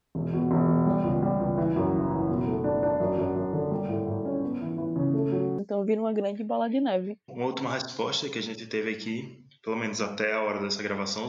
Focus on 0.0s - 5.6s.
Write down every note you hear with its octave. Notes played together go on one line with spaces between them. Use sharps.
E1
B2
E1
B2
G3
C#2
G3
C#2
E3
F#2
F#1
E3
B2
A3
D4
D4
F#2
F#2
F#2
D3
G3
A2
A2
C#4
B3
E3
E3
C#3
A3
F#3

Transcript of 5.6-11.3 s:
então vira uma grande bola de neve. Uma última resposta que a gente teve aqui, pelo menos até a hora dessa gravação,